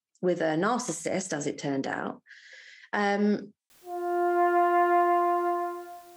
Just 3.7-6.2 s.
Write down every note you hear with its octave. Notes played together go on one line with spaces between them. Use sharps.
F4